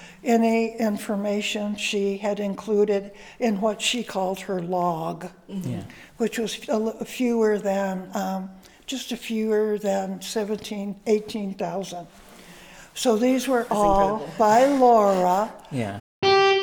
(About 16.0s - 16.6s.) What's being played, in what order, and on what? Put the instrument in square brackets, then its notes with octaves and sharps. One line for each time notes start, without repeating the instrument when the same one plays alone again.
[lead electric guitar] G4